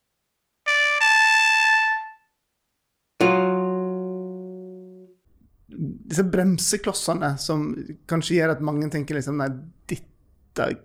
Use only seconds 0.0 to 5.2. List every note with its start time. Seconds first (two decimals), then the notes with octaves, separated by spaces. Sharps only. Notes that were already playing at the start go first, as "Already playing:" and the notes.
0.67 D5
1.01 A5
3.21 F#3 F4